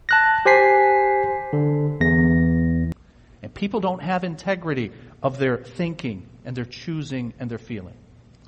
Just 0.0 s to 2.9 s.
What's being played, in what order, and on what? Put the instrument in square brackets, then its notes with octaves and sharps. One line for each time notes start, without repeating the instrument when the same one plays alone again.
[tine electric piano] A5 F#6 A#6
G4 C5 G#5 B6 C7
D3
E2 A#6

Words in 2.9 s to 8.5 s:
And people don't have integrity of their thinking and their choosing and their feeling.